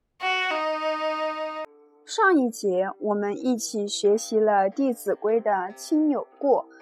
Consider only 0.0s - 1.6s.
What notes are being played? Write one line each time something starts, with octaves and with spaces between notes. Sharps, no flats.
F#4
D#4